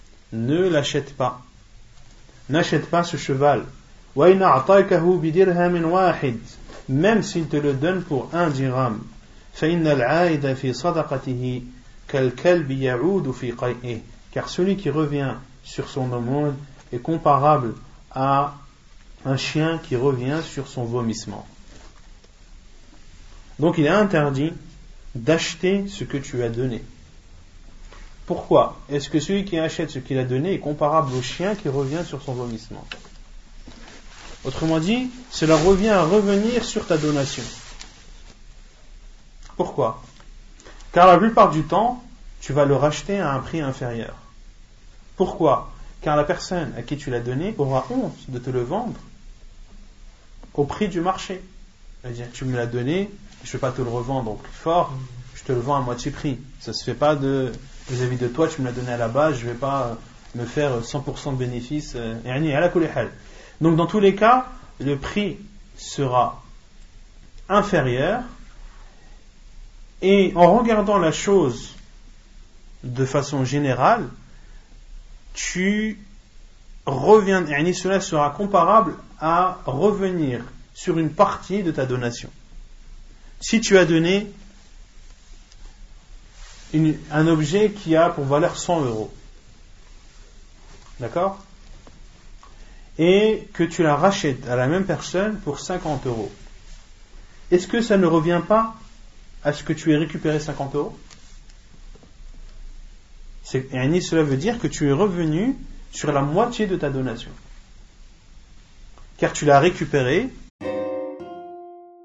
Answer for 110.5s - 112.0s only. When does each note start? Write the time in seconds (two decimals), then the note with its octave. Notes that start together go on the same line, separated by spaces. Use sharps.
110.61 D4 D#4 F#4 B4 C5
111.20 F4